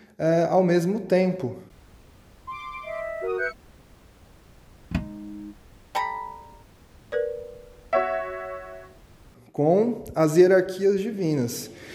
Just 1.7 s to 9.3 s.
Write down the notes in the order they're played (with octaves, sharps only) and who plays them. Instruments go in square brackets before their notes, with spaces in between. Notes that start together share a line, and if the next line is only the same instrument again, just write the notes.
[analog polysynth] C6 D6
[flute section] D#5 E5
[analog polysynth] F#4 A#4 D#6
[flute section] B4 F#6 G6 [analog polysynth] E5 C#7
[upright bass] G#3 D#4
[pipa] G3 A4 A#5 B5
[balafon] A#4 B4 D5
[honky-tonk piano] F#4 C#5 E5 [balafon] F#5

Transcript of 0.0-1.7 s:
é, ao mesmo tempo,